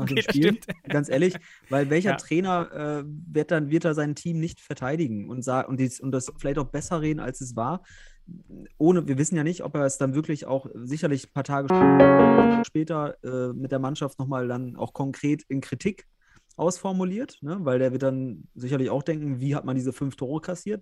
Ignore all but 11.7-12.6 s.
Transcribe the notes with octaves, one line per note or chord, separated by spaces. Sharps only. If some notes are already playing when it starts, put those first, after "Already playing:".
Already playing: F#3
C#3
C#4
A#3
A#3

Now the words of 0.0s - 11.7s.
nach Okay, dem Spiel. Ganz ehrlich, weil welcher Ja. Trainer äh, wird dann wird er sein Team nicht verteidigen und, und, dies, und das vielleicht auch besser reden, als es war. Ohne, wir wissen ja nicht, ob er es dann wirklich auch sicherlich ein paar Tage